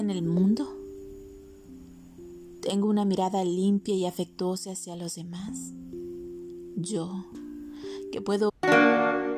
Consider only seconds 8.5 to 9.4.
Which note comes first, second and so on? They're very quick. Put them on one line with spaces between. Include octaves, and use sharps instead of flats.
F#4 D4 A#3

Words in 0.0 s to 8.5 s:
en el mundo. Tengo una mirada limpia y afectuosa hacia los demás. Yo, que puedo